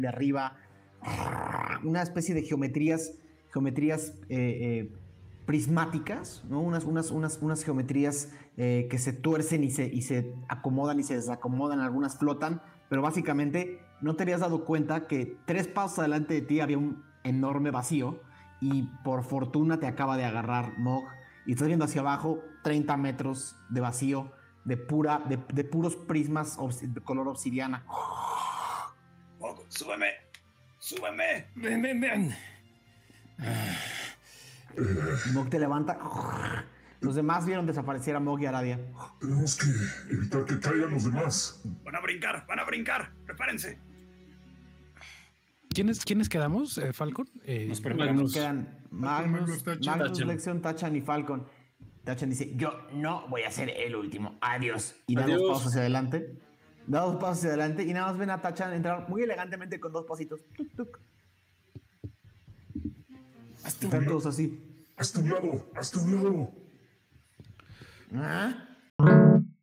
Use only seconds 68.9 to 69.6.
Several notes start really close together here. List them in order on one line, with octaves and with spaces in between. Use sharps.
D3 D#3 F#3 A3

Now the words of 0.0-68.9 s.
de arriba. Una especie de geometrías, geometrías eh, eh, prismáticas, ¿no? unas, unas, unas, unas geometrías eh, que se tuercen y se, y se acomodan y se desacomodan, algunas flotan, pero básicamente no te habías dado cuenta que tres pasos adelante de ti había un enorme vacío y por fortuna te acaba de agarrar Mog y estás viendo hacia abajo 30 metros de vacío de, pura, de, de puros prismas de color obsidiana. Mog, súbeme. Súbeme. Ven, ven, ven. Mog te levanta. Los demás vieron desaparecer a Mog y Aradia. Tenemos que evitar que caigan los demás. Van a brincar, van a brincar. Prepárense. ¿Quiénes, ¿Quiénes quedamos, eh, Falcon? Eh, Nos preparamos. Quedan Magnus, Magnus. Magnus, Tachan. Lexion, Tachan y Falcon. Tachan dice, yo no voy a ser el último. Adiós. Y da dos pasos hacia adelante. Da dos pasos hacia adelante y nada más ven a Tachan entrar muy elegantemente con dos pasitos. Tuc, tuc. Están todos así. Hazte un lado, hazte un lado. ¿Ah?